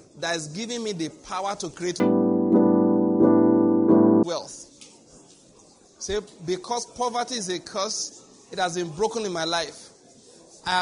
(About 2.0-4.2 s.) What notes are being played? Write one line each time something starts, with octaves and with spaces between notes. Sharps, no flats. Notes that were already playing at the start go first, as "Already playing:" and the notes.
Already playing: A2 G3 B3 D4
A2 G3 B3 D4
A2 G3 B3 D4
A2 G3 B3 D4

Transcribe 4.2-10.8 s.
wealth. Say, because poverty is a curse, it has been broken in my life. I